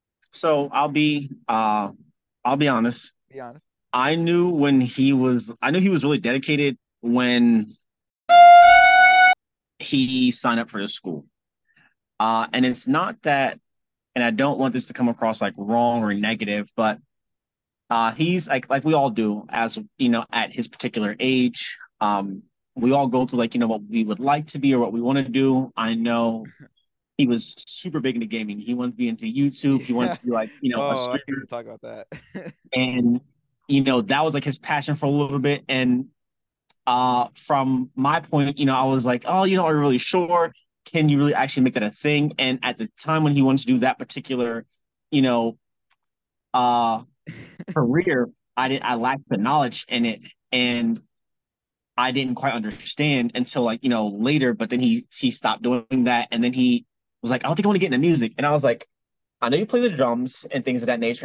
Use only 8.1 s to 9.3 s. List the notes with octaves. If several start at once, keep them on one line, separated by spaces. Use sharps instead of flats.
F5
F#5